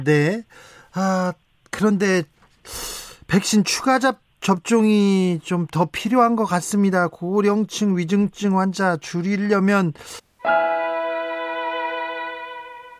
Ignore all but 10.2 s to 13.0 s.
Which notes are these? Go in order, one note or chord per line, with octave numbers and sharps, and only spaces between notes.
E4 B4 E5 G#5 F6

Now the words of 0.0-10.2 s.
네. 아, 그런데 백신 추가 접, 접종이 좀 더 필요한 것 같습니다. 고령층 위중증 환자 줄이려면